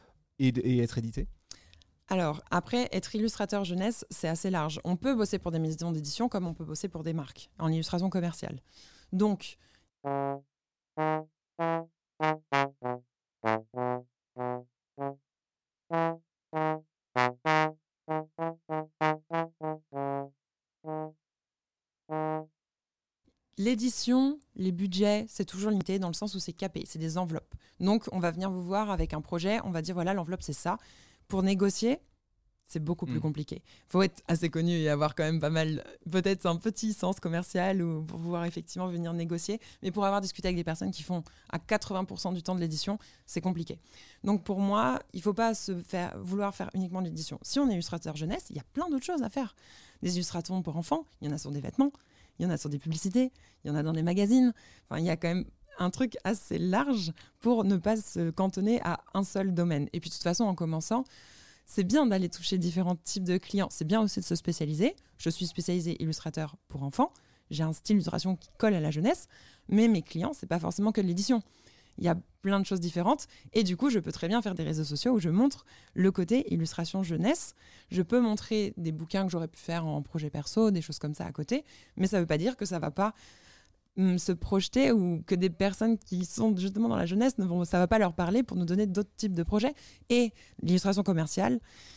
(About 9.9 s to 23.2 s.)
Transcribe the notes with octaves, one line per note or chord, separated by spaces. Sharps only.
C#3
D#3
E3
D#3
C#3
B2
A2
B2
B2
C#3
E3
D#3
B2
D#3
D#3
E3
D#3
D#3
E3
D#3
C#3
D#3
D#3